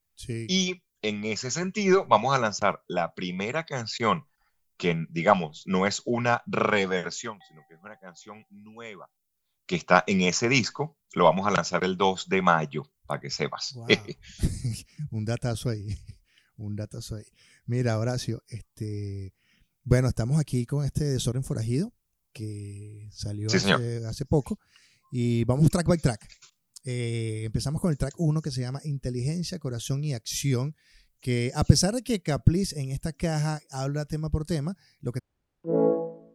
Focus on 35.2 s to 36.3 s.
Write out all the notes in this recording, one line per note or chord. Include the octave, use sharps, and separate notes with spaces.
E3 A3 C#4